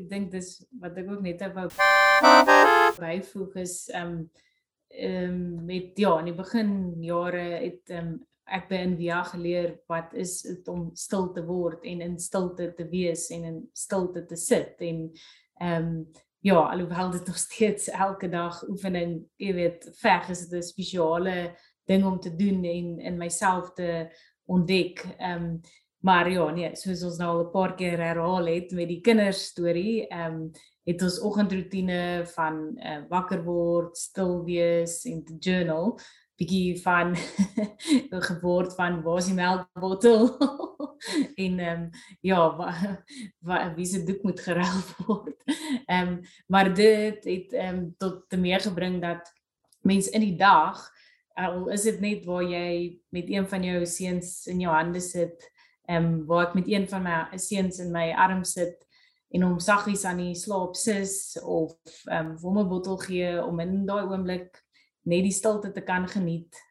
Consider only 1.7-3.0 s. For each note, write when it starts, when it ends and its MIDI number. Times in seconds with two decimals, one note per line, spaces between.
1.79 2.19 74
1.79 2.19 79
1.79 2.19 84
2.23 2.40 60
2.23 2.40 62
2.23 2.40 63
2.23 2.40 76
2.23 2.40 78
2.23 2.40 86
2.48 2.63 62
2.48 2.63 67
2.48 2.63 72
2.48 2.63 75
2.48 2.63 80
2.48 2.63 82
2.63 2.88 65
2.63 2.88 68
2.63 2.88 69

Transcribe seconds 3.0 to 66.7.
byvoeg is ehm um, ehm um, met ja, in die begin jare het ehm um, ek by Via geleer wat is dit om stil te word en in stilte te wees en in stilte te sit en ehm um, ja, alhoewel dit nog steeds elke dag oefening, jy weet, veg is dit 'n spesiale ding om te doen en in myself te ontdek. Ehm um, maar ja, nee, soos ons nou al 'n paar keer herhaal het met die kinders storie, ehm um, het ons oggendroetine van uh, wakker word, stil wees en te journal bietjie van geword van waar is die melkbottel en ehm um, ja wat wie se doek moet geruil word. Ehm um, maar dit het ehm um, tot te meer gebring dat mense in die dag al is dit net waar jy met een van jou seuns in jou hande sit, ehm um, waar ek met een van my seuns in my arm sit en hom saggies aan die slaap sis of ehm um, hom 'n bottel gee om in daai oomblik net die stilte te kan geniet